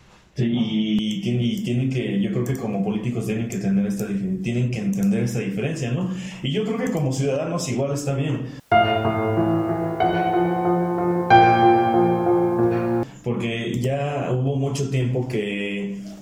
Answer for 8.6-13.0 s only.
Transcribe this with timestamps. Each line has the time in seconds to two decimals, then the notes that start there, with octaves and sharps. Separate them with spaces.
8.71 A2 F5
9.05 A2
9.37 E3
9.69 E3
10.00 F3 F#5
10.33 F3
10.65 F3
10.98 F3
11.30 A#2 G5
11.62 A#2
11.94 F3
12.26 F3
12.58 A#2